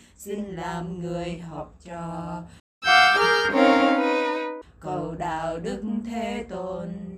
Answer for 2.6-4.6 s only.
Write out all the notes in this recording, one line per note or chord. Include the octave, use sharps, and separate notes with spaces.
F5 F#5 D6 E6 G6
G#4 A#4 F6 G6
C4 C#4 D#4 A#4 C#5 F5
D#4 B4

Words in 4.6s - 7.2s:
cầu đạo đức thế tôn.